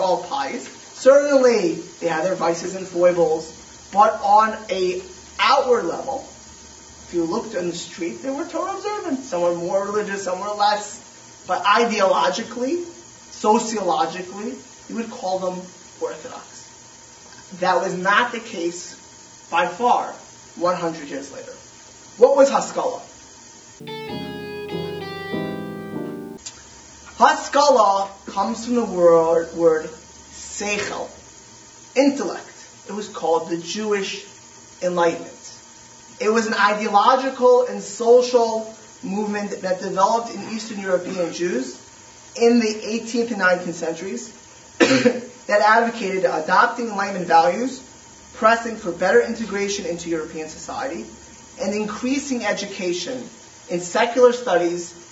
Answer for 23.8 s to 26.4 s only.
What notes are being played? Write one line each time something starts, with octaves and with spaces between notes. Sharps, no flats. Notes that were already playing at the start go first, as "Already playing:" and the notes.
Already playing: D3 F3 A#3
A4
F2 C#3 F3 G#3 G#4
F#2 C#3 E3 G3 G#4
G4
G#2 E3 G3 C4 D#4
D#3 F#3 A#3 D4 F4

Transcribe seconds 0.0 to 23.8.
all pious. Certainly, they have their vices and foibles, but on a outward level, if you looked in the street, they were Torah observant. Some were more religious, some were less. But ideologically, sociologically, you would call them Orthodox. That was not the case by far 100 years later. What was Haskalah?